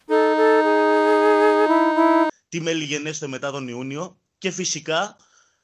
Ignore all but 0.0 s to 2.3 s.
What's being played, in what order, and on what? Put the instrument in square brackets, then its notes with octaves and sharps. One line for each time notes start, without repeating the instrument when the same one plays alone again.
[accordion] D#4 [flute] A4
[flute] A4
G#4
E4
E4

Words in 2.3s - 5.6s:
τι μελιγενέστε μετά τον Ιούνιο και φυσικά